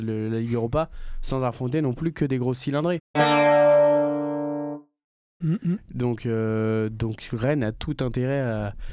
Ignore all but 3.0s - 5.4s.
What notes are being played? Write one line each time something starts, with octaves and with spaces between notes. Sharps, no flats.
D3 A#3